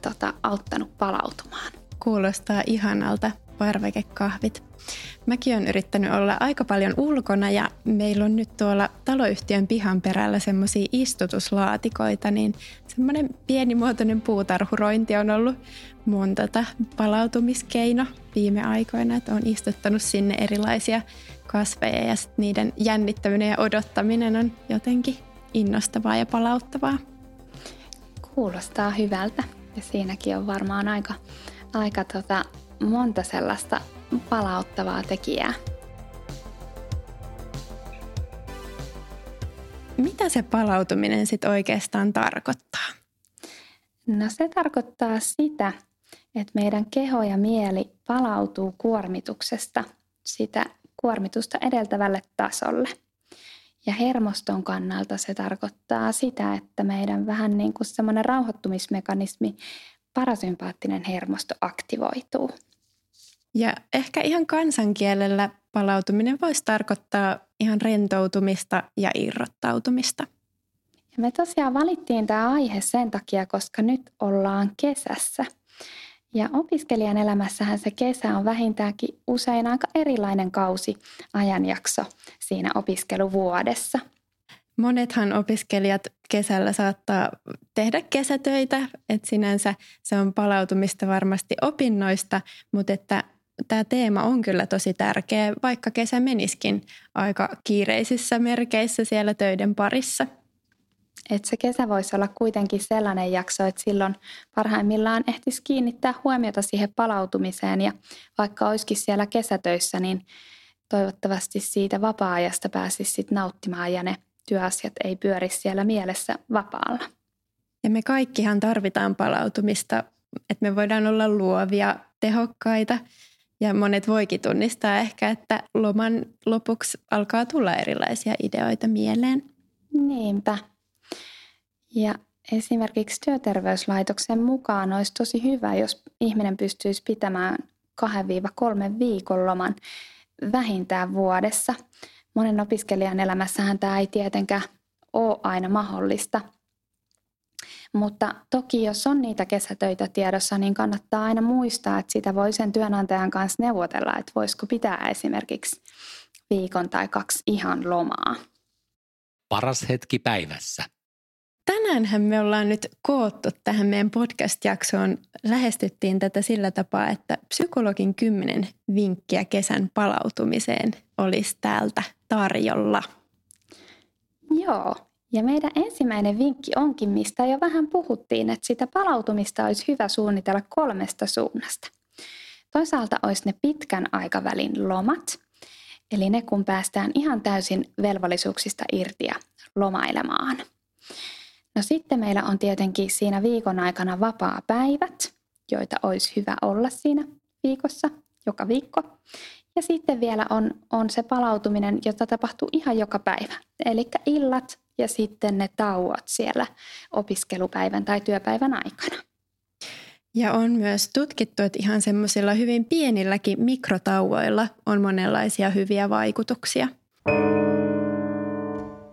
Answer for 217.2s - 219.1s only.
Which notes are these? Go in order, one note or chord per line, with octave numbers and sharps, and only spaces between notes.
G#2 D3 D4 D#7